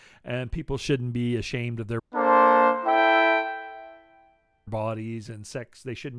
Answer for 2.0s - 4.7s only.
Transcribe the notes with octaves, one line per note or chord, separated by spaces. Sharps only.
A#3 D4 A4 C5
E4 A4 E5 G5